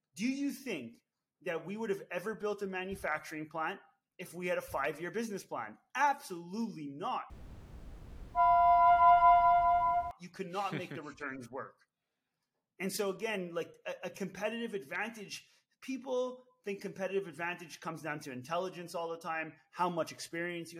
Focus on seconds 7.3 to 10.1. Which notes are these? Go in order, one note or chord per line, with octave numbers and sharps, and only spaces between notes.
F5 B5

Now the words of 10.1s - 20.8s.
You could not make the returns work. And so again, like a, a competitive advantage, people think competitive advantage comes down to intelligence all the time, how much experience you